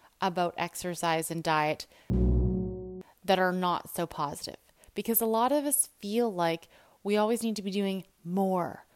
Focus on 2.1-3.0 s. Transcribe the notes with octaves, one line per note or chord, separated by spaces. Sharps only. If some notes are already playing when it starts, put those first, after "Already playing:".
Already playing: B1 A2 F#3